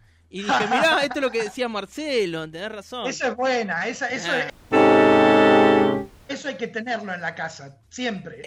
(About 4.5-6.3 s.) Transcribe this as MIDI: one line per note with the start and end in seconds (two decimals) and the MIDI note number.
4.73 5.99 44
4.73 5.99 48
4.73 5.99 56
4.73 5.99 61
4.73 5.99 67
4.73 5.99 69